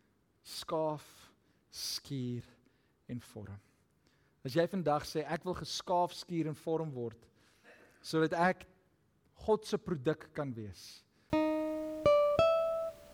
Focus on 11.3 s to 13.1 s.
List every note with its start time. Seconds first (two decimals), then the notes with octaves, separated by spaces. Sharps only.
11.33 D#4
12.06 D5
12.39 E5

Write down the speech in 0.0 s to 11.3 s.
skaaf, skuur en vorm. As jy vandag sê ek wil geskaaf, skuur en vorm word sodat ek God se produk kan wees,